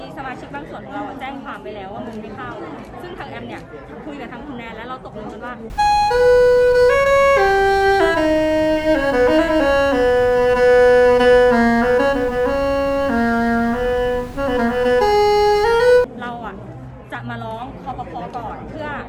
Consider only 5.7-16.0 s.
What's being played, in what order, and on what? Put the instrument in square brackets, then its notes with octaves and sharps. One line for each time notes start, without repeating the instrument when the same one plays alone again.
[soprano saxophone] G#5
B4
B4
C#5
C#5
G4
E4
D#4
C#4
B3
D#4
E4
D#4
C#4
B3
B3
B3
A#3
B3
C#4
B3
B3
C#4
A#3
B3
C#4
B3
A#3
B3
B3
G#4
A#4
B4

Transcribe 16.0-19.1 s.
เราอะจะมาร้องคอปพก่อนเพื่อ